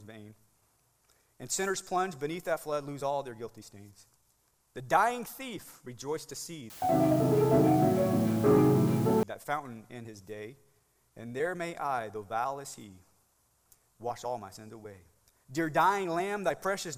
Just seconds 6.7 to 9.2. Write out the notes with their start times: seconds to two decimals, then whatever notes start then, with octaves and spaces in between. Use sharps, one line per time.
6.82 F#5
6.89 C3 D#3 F#3 E5
7.00 E5
7.10 D#5
7.20 C3 E3 A4
7.31 G#4
7.41 A4
7.51 C3 D#3 F#3 E5
7.66 F#5
7.82 A2 F#3 E5
7.97 C#5
8.13 A2 E3
8.44 C3 D#3 F#3 G#4
8.74 A2 E3
9.05 A2 F#3 A4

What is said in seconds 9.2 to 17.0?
that fountain in his day, and there may I, though vile as he, wash all my sins away. Dear dying lamb, thy precious